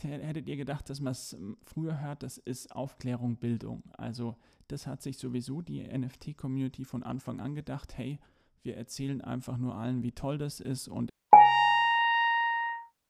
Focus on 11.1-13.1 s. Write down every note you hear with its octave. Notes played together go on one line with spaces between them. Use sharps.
G#5 A#5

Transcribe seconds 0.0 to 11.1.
hättet ihr gedacht, dass man es früher hört, das ist Aufklärung, Bildung. Also das hat sich sowieso die NFT-Community von Anfang an gedacht, hey, wir erzählen einfach nur allen, wie toll das ist und